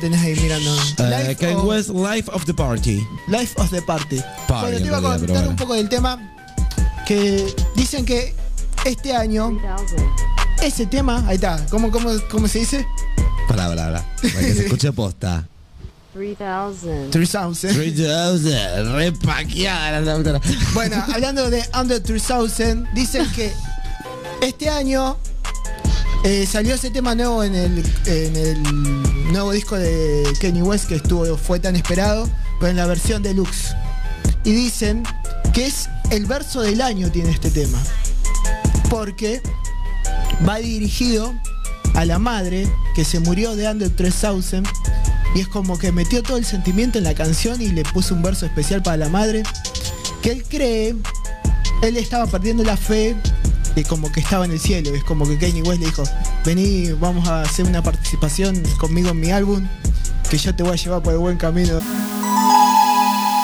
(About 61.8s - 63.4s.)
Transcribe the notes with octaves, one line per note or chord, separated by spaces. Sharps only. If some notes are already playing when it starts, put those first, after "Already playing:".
Already playing: G#3 B3
B5
A5
G#5